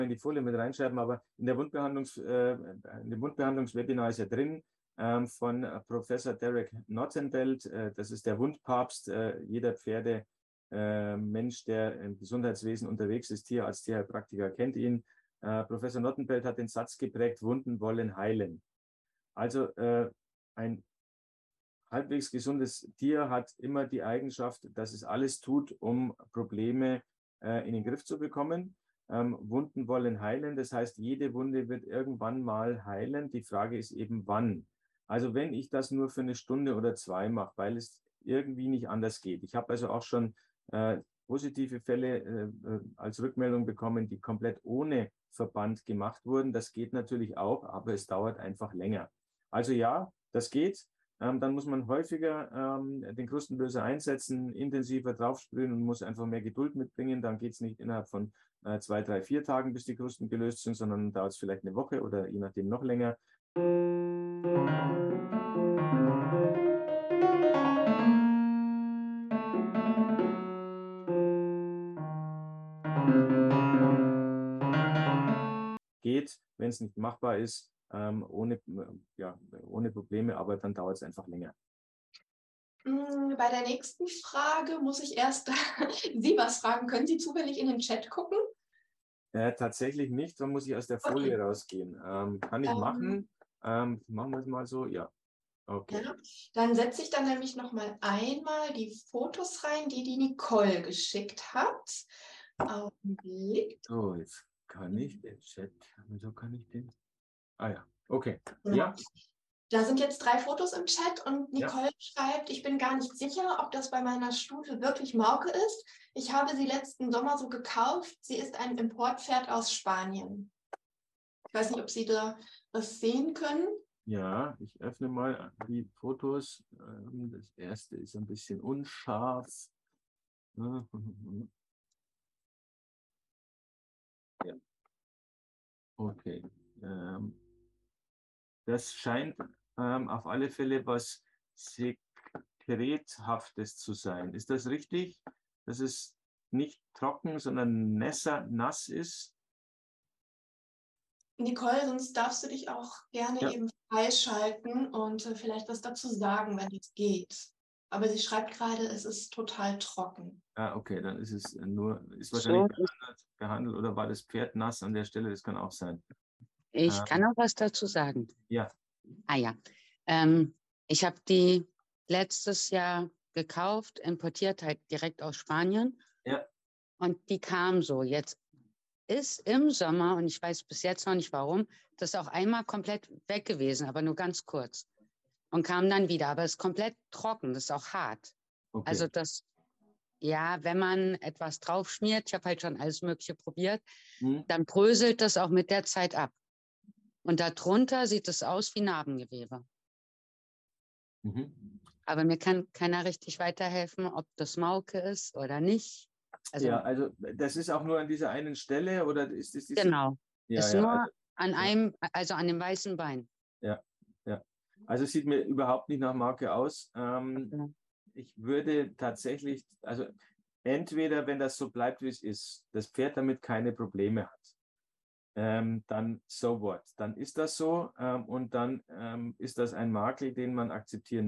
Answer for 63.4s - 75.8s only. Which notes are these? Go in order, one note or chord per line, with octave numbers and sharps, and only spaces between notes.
F3
F3
C#3
D#3
C#3
F3
F#3
A3
F3
D#3
C3
C#3
D#3
F3
D#4
F4
D#4
D#4
F4
F#4
F4
D#4
C#4
C#4
D#4
A3
A#3
A3
F#3
A3
A3
A3
A3
F#3
F3
D#3
D#3
C#3
C3
C3
C#3
C3
C#3
C3
C#3
D#3
D#3
D#3
C#3
A3